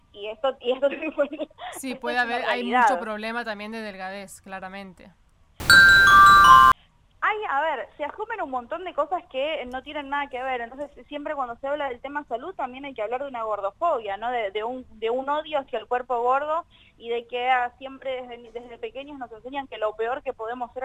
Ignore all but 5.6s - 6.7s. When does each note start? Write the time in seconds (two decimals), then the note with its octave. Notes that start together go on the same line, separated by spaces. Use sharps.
5.70 F6 G6
5.89 F6
6.07 D6
6.26 F6
6.44 C6